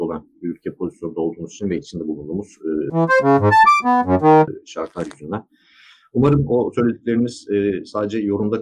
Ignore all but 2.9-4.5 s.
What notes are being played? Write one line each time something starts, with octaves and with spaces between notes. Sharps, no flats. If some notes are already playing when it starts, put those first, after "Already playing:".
E3
C5
C#3
G#2
A5
D6
B3
F#2
D#3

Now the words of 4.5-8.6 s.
şartlar yüzünden. Umarım o söylediklerimiz e, sadece yorumda